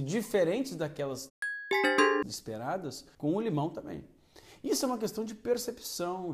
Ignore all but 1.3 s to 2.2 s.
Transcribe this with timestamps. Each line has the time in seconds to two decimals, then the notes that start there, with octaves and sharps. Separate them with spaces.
1.42 G#6
1.71 G4 G#5 B6
1.84 D4 C5 A6
1.98 D4 G#4 A4 C6 G#6